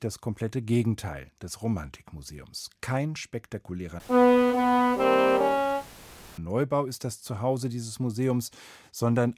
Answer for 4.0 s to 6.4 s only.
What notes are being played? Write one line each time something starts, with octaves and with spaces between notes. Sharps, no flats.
B3
B3
D#3 G3 A#3 C4
C#4